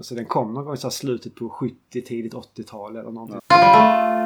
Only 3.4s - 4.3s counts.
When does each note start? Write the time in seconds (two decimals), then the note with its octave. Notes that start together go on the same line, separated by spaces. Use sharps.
3.50 F4
3.62 G3
3.73 A3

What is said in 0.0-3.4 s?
Så den kom någon gång i slutet på 70, tidigt 80-tal eller någonting Ja.